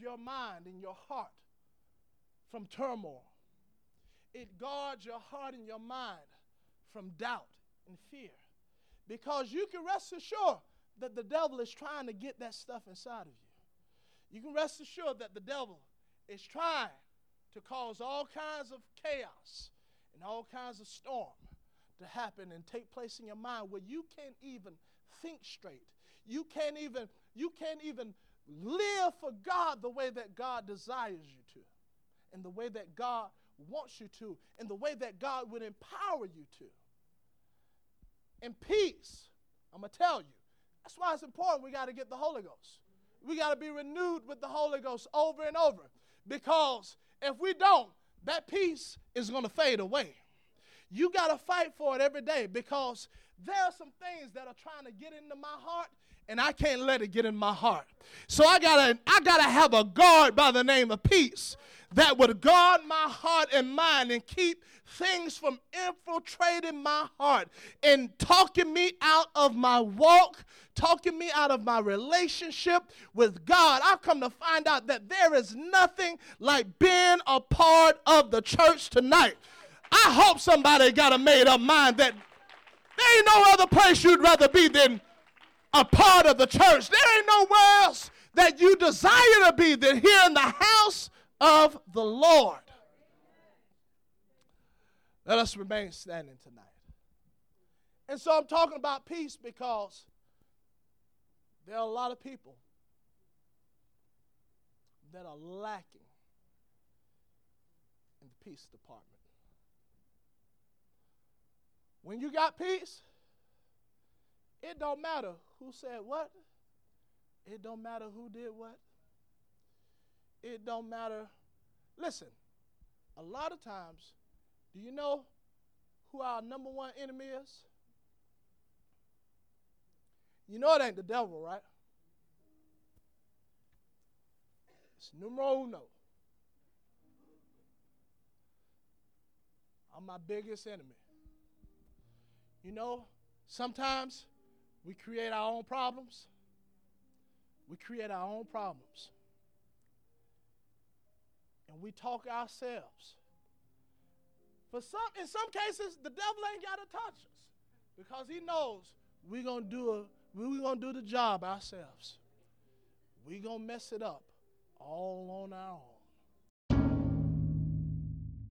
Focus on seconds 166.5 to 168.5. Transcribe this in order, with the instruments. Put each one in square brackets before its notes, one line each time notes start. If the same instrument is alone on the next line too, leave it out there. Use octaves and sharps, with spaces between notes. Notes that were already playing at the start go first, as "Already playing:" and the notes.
[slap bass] G#1 D#2 A2 C#4